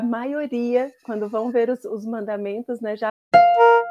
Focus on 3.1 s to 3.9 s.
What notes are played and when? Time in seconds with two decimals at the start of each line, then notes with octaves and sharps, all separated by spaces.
3.34 F5
3.57 A#4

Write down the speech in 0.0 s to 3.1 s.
maioria, quando vão ver os, os mandamentos, né, já